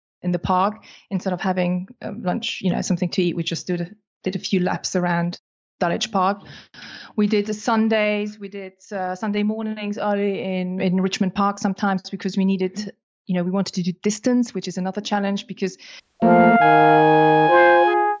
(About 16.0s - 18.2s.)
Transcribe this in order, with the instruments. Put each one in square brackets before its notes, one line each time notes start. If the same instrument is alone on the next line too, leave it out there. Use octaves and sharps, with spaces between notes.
[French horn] F3 [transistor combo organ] A3 A#3 [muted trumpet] F5
[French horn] D#3 [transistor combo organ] G#5
[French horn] F4 [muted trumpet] C5
[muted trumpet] G#4